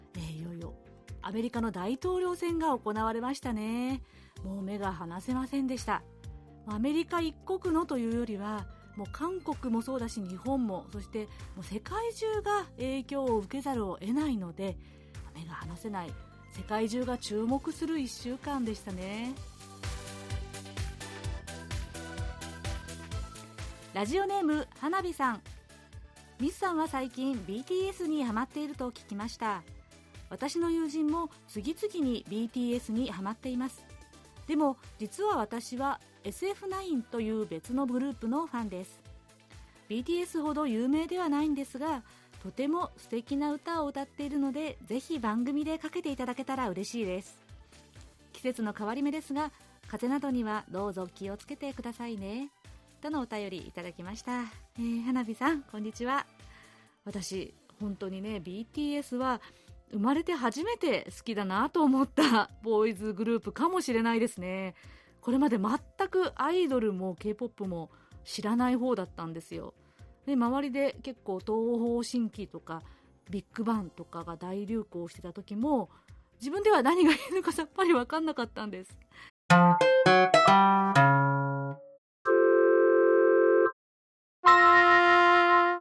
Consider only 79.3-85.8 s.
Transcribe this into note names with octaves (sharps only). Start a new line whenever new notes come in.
F3
C5
F#3
E5
G3
C#3
F4 G4 A4 C5
F4 C6 E6 A#6